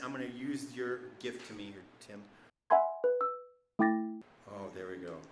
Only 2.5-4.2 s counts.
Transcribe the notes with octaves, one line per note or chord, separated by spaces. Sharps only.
E5 F#5 G#5 B5 C6 G#6
B4
E6
A3 E4 G5 D6 A6 A#6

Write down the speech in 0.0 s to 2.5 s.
I'm going to use your gift to me here, Tim.